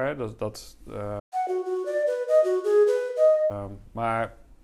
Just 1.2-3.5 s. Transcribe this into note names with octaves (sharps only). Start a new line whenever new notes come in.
F#5
F#4
F#4
D5
B4
D#5
F#4
G#4
B4
D#5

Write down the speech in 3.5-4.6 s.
maar